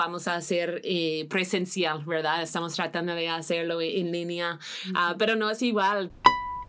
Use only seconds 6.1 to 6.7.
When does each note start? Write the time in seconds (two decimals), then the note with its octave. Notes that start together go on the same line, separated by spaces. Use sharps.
6.26 B5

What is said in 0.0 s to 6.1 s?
vamos a hacer eh, presencial, ¿verdad? Estamos tratando de hacerlo en línea, ah, pero no es igual.